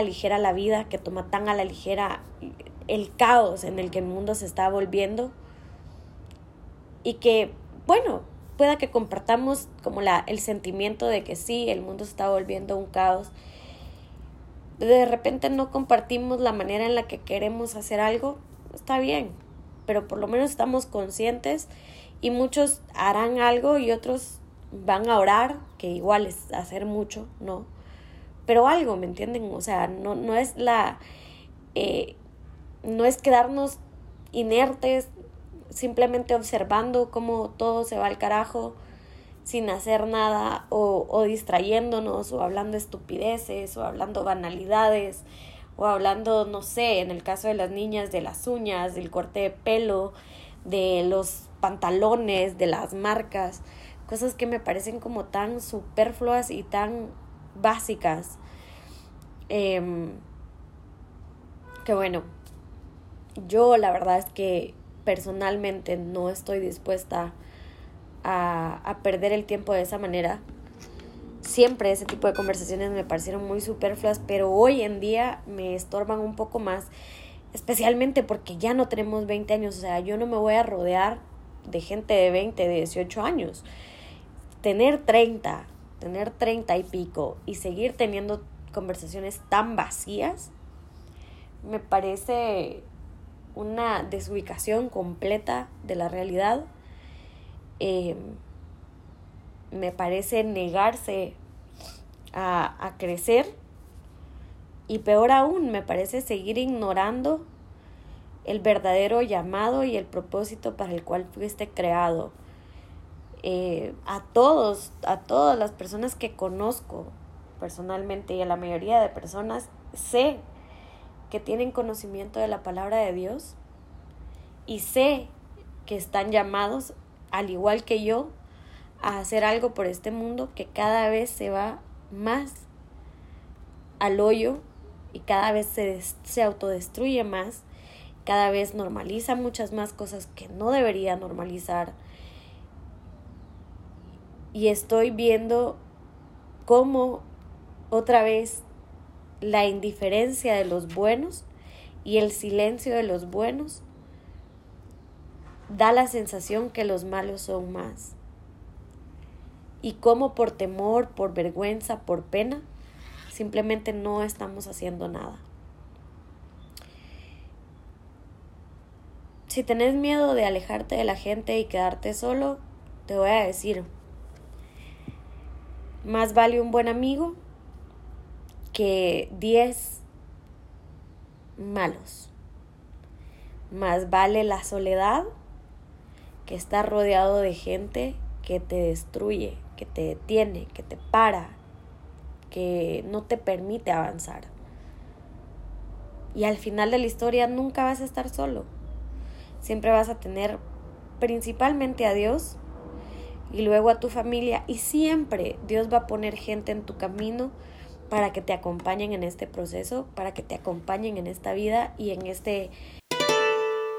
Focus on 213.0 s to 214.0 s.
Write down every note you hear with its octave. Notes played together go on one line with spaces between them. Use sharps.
B4
D5
A4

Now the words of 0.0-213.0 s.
ligera la vida, que toma tan a la ligera el caos en el que el mundo se está volviendo y que, bueno, pueda que compartamos como la, el sentimiento de que sí, el mundo se está volviendo un caos. De repente no compartimos la manera en la que queremos hacer algo, está bien, pero por lo menos estamos conscientes y muchos harán algo y otros van a orar, que igual es hacer mucho, ¿no? Pero algo, ¿me entienden? O sea, no, no es la... Eh, no es quedarnos inertes simplemente observando cómo todo se va al carajo sin hacer nada o, o distrayéndonos o hablando estupideces o hablando banalidades o hablando, no sé, en el caso de las niñas, de las uñas, del corte de pelo, de los pantalones, de las marcas, cosas que me parecen como tan superfluas y tan básicas. Em, que bueno, yo la verdad es que personalmente no estoy dispuesta a, perder el tiempo de esa manera. Siempre ese tipo de conversaciones me parecieron muy superfluas, pero hoy en día me estorban un poco más, especialmente porque ya no tenemos 20 años, o sea, yo no me voy a rodear de gente de 20, de 18 años. Tener 30, tener 30 y pico y seguir teniendo conversaciones tan vacías, me parece una desubicación completa de la realidad. Eh, me parece negarse a, a crecer y peor aún, me parece seguir ignorando el verdadero llamado y el propósito para el cual fuiste creado. Eh, a todos, a todas las personas que conozco personalmente y a la mayoría de personas, sé que tienen conocimiento de la palabra de Dios y sé que están llamados, al igual que yo, a hacer algo por este mundo que cada vez se va más al hoyo y cada vez se, se autodestruye más, cada vez normaliza muchas más cosas que no debería normalizar. Y estoy viendo cómo otra vez la indiferencia de los buenos y el silencio de los buenos da la sensación que los malos son más. Y como por temor, por vergüenza, por pena, simplemente no estamos haciendo nada. Si tenés miedo de alejarte de la gente y quedarte solo, te voy a decir, más vale un buen amigo que 10 malos. Más vale la soledad que estar rodeado de gente que te destruye, que te detiene, que te para, que no te permite avanzar. Y al final de la historia nunca vas a estar solo. Siempre vas a tener principalmente a Dios y luego a tu familia y siempre Dios va a poner gente en tu camino para que te acompañen en este proceso, para que te acompañen en esta vida y en este